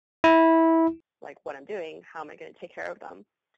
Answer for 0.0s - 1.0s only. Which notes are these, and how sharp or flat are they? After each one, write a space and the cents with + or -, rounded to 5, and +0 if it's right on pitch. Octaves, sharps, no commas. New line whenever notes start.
E4 -15